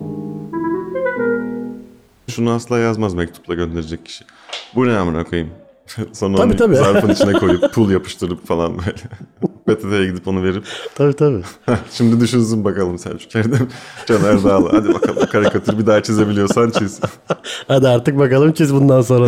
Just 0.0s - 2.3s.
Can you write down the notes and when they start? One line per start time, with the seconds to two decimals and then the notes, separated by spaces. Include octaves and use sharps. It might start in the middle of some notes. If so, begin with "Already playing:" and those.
Already playing: G2 D#3 G#3
0.53 F1 F2 C3 E4
0.63 E4
0.74 F#4
0.95 C5
1.05 B4
1.16 B2 G#3 B3 A#4